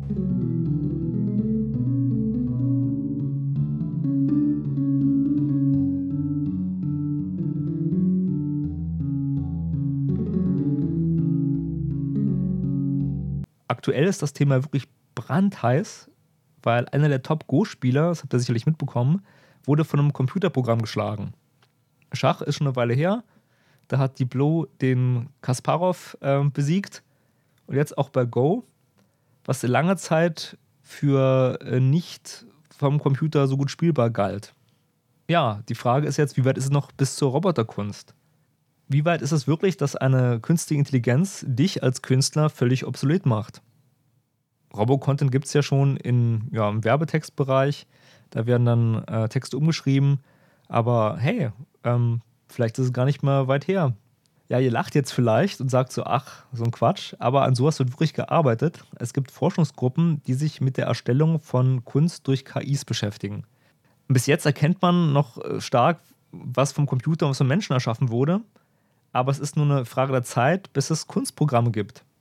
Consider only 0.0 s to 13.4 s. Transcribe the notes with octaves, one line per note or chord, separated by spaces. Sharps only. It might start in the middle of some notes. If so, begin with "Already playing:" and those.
Already playing: C#2
G#3
F#3
B2
E3
C#2 D3
F#3
E3
B2
G#3
G#3
C#2 A3
B2 B3
C#4
C#2 A3
B3
B2
C#4
D2
C#3
D2 D3
E3
C#3
C#4
D2 D4
C#3
C#4
D2 C#4
D4
C#3
C#4
F#2
D3
F#2
D3
F#2
E3
D3
D3
E3
F#2 F#3
D3
E2
C#3
E2
C#3
E2 F#3
A3
G#3
F#3
C#3
D3
E2 E3
C#3
C#2
C#3
G#3
C#2 F#3
C#3
C#2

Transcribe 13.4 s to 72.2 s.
Aktuell ist das Thema wirklich brandheiß, weil einer der Top-Go-Spieler, das habt ihr sicherlich mitbekommen, wurde von einem Computerprogramm geschlagen. Schach ist schon eine Weile her. Da hat die Blow den Kasparov äh, besiegt. Und jetzt auch bei Go, was lange Zeit für äh, nicht vom Computer so gut spielbar galt ja, die Frage ist jetzt, wie weit ist es noch bis zur Roboterkunst? Wie weit ist es wirklich, dass eine künstliche Intelligenz dich als Künstler völlig obsolet macht? Robo-Content gibt es ja schon in, ja, im Werbetextbereich. Da werden dann äh, Texte umgeschrieben. Aber hey, ähm, vielleicht ist es gar nicht mal weit her. Ja, ihr lacht jetzt vielleicht und sagt so, ach, so ein Quatsch. Aber an sowas wird wirklich gearbeitet. Es gibt Forschungsgruppen, die sich mit der Erstellung von Kunst durch KIs beschäftigen bis jetzt erkennt man noch äh, stark, was vom Computer und vom Menschen erschaffen wurde. Aber es ist nur eine Frage der Zeit, bis es Kunstprogramme gibt.